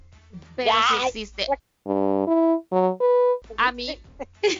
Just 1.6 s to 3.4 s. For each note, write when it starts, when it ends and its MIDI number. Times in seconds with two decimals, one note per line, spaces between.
1.87 2.26 43
2.27 2.54 64
2.72 2.90 54
3.01 3.33 71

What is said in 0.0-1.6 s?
Pero Ya, sí existe.